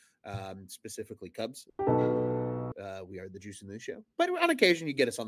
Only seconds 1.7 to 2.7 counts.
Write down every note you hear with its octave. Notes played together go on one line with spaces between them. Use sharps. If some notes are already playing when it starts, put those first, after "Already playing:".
G4
B1 B2 B3 A4